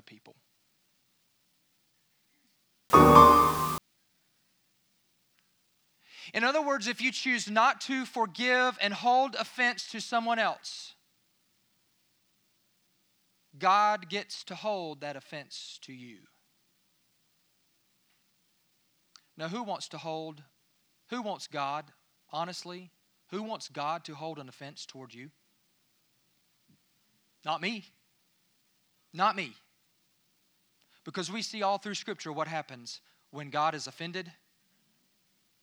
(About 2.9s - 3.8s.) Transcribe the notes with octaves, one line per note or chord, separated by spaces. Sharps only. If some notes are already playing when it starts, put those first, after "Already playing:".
D#2 D#3 F#3 B3 D4 C#6 D#6
C6 D6